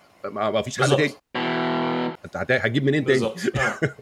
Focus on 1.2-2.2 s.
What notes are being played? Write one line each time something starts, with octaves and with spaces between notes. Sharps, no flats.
B2 E3